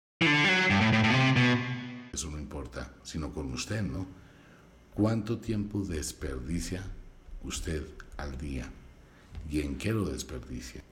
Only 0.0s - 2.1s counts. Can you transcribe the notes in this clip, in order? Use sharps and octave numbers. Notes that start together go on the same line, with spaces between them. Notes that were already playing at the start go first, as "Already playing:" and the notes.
E3
D3
G3
F#3
G2
A2
A2
A2
B2
C3
B2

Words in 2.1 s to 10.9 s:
eso no importa, sino con usted, ¿no? ¿Cuánto tiempo desperdicia usted al día? ¿Y en qué lo desperdicia?